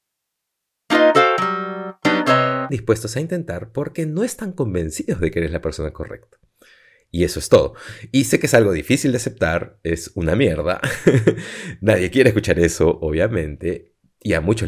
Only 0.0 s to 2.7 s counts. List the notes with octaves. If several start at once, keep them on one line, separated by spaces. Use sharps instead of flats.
A#3 D#4 F4 B4 D#5
F#4 A4 C5 F5 G5
F#3 G3
F#3 G3 B3 D4 D#4
C3 C4 B4 C#5 D#5 A#5